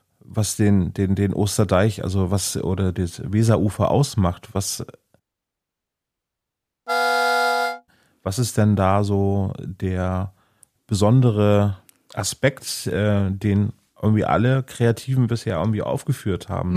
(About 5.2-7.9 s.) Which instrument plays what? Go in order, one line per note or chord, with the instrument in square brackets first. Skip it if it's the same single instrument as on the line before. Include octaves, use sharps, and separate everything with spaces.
[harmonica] B3 F5 G#5